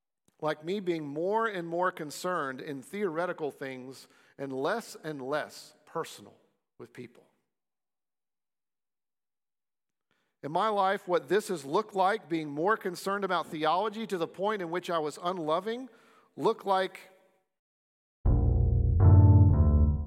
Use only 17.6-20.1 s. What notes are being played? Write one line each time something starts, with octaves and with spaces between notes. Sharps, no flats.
E1 A#1
F#2 A2 D3
F1 D2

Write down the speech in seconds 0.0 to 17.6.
like me being more and more concerned in theoretical things and less and less personal with people. In my life, what this has looked like, being more concerned about theology to the point in which I was unloving, looked like